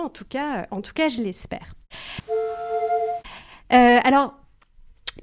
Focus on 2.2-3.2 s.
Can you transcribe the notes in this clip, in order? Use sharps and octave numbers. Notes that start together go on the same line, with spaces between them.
A4 F5